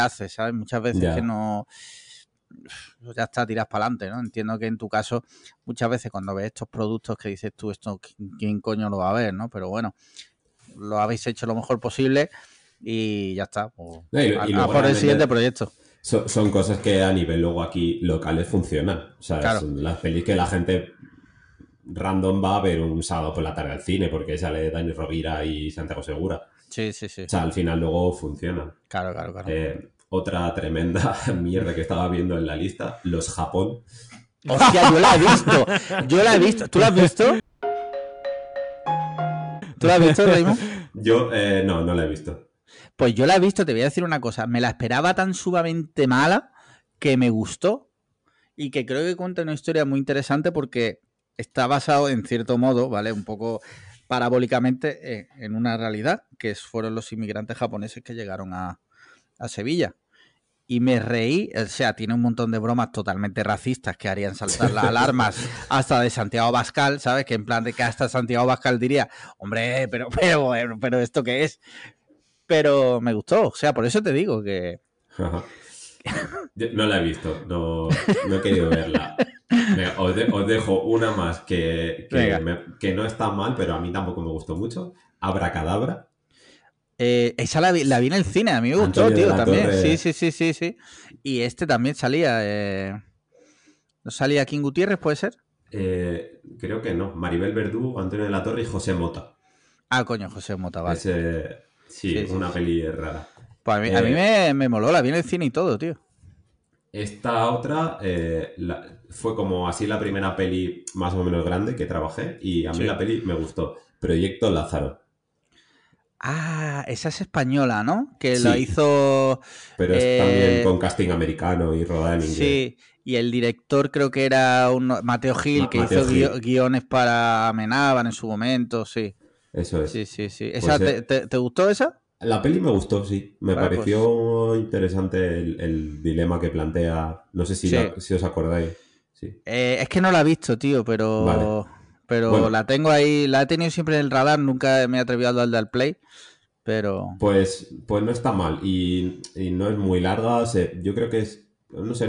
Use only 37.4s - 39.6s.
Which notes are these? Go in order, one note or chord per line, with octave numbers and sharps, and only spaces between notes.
G#4 F5
C#5
C#5
C#5
D#3 G#5
D#3 F5